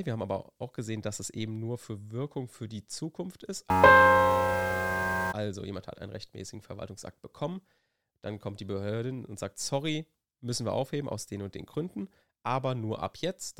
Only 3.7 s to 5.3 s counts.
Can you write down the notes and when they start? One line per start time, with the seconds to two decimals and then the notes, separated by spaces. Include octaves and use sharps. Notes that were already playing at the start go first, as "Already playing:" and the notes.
Already playing: F#2
3.84 C5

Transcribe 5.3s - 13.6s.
Also jemand hat einen rechtmäßigen Verwaltungsakt bekommen, dann kommt die Behörde und sagt, sorry, müssen wir aufheben aus den und den Gründen, aber nur ab jetzt.